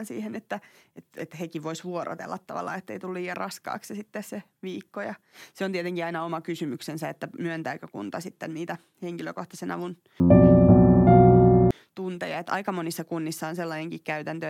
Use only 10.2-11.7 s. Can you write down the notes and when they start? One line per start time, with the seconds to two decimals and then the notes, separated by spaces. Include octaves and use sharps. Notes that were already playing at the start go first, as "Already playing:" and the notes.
Already playing: F2
10.30 B1 D5
10.68 B1
11.07 B2 F5